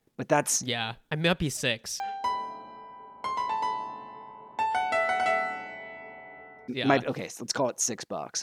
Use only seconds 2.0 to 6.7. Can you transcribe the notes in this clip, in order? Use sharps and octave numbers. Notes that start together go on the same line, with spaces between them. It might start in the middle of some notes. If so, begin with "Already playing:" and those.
Already playing: G5
B5
C6
B5
A5
B5
A5
F#5
E5
F#5
F#5
E5